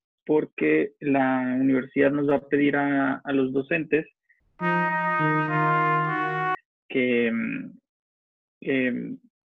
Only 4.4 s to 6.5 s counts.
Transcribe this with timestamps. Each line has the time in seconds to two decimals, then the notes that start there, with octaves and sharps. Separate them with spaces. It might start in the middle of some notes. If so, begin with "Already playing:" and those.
4.61 F3 D#4
4.91 D#4
5.19 D#3
5.49 D#3 F4
6.07 F#4